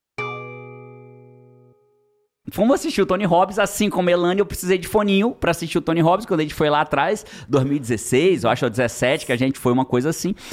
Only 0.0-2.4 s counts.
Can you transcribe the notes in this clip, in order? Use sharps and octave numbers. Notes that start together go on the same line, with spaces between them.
B2 G#4 D6 D7